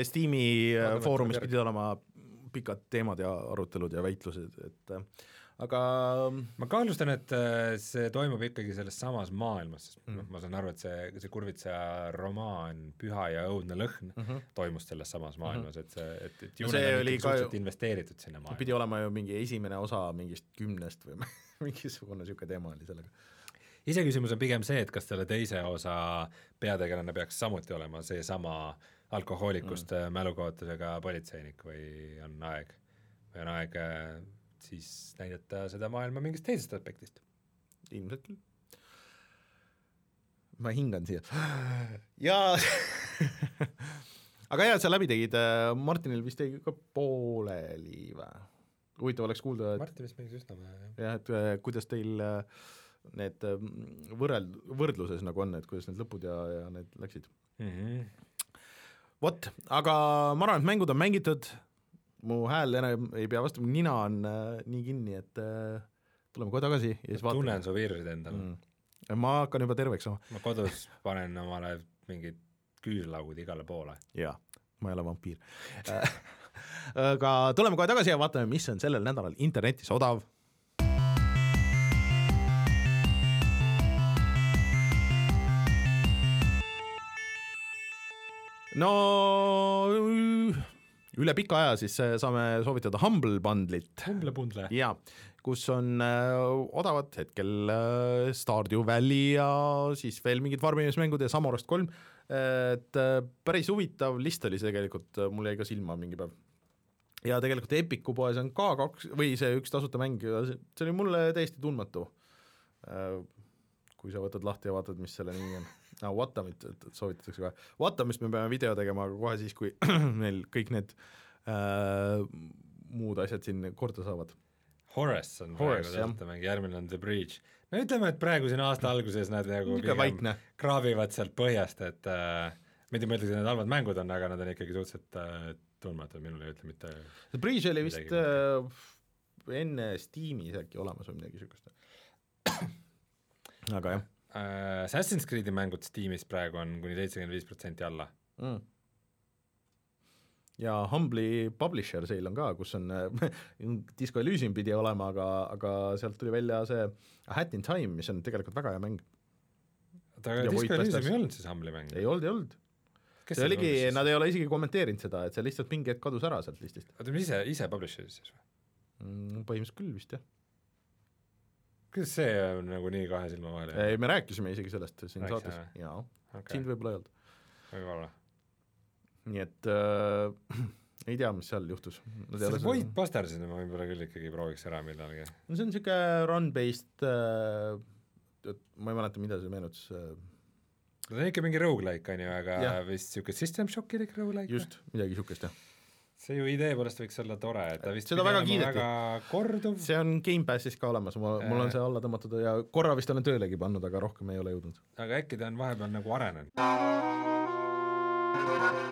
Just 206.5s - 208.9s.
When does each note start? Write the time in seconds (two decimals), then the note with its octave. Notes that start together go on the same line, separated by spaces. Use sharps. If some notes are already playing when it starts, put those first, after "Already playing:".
206.57 B2 C4
206.79 C#4
207.01 D#4
207.24 D#4
207.46 F4
208.34 C3
208.46 B2
208.59 A#2
208.72 B2